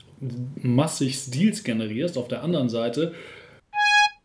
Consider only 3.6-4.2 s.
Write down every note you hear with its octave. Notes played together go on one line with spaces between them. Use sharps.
G#5